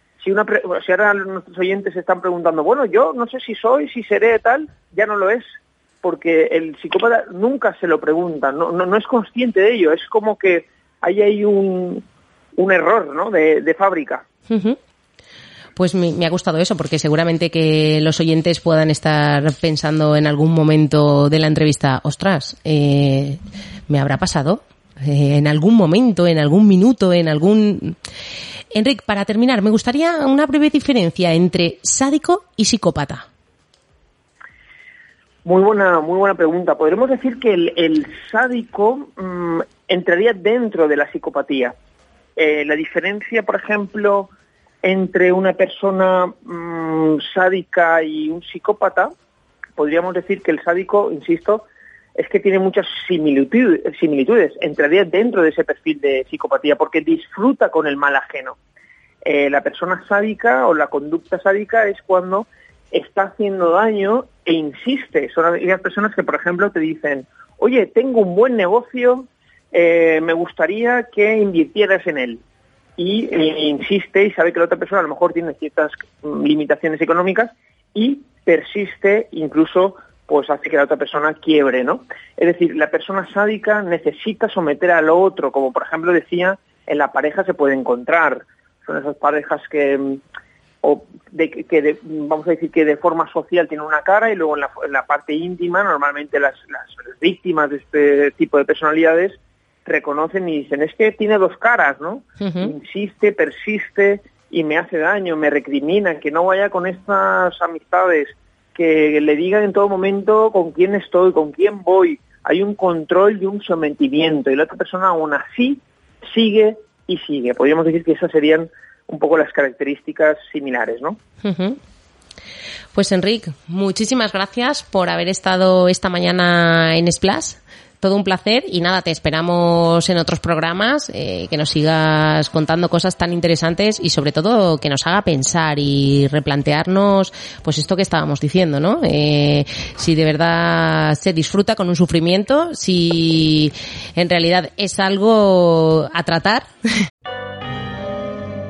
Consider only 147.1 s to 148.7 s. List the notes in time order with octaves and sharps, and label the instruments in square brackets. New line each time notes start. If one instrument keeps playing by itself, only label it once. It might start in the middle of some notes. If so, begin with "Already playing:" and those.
[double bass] G1 [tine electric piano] B4 C5 F#5 [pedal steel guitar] D5
[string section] C2 B2 G5 [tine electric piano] B3 [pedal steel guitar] G#4 A#4
[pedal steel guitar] G#3 [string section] C4 D5
[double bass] G1